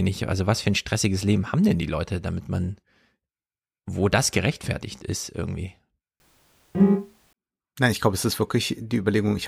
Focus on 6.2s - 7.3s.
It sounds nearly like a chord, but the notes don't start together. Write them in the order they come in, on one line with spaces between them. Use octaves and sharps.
F3 G3 G#3